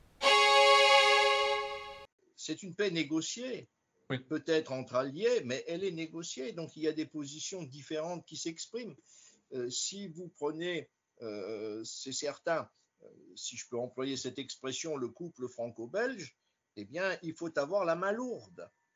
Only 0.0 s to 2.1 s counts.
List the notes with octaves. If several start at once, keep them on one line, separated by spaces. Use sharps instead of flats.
G#4 C#5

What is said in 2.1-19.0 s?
C'est une paix négociée peut-être entre alliés, mais elle est négociée. Donc il y a des positions différentes qui s'expriment. Euh, si vous prenez, euh, c'est certain, euh, si je peux employer cette expression, le couple franco-belge, eh bien, il faut avoir la main lourde